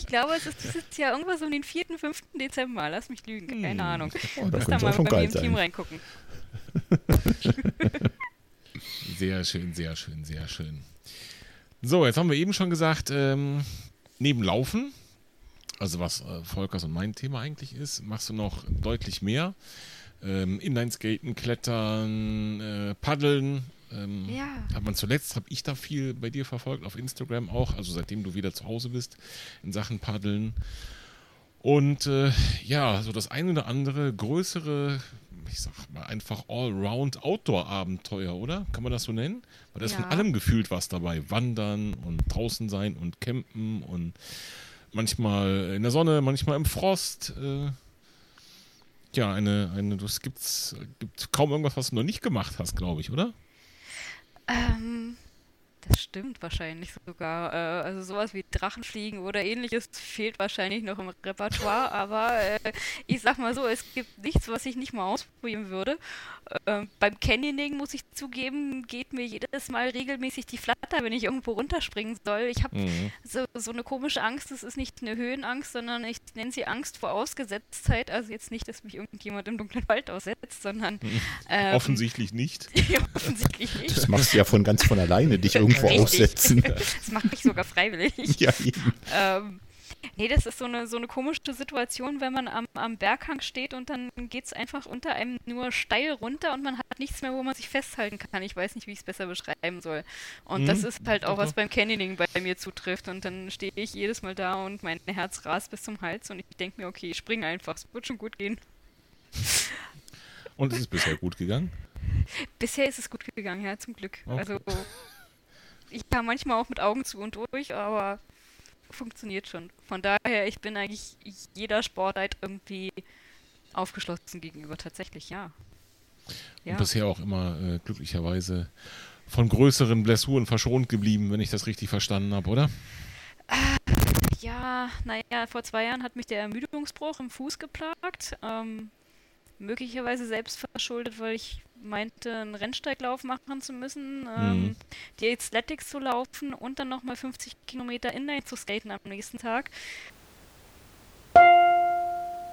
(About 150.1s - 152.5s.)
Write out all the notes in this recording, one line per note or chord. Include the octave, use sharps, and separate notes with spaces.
F5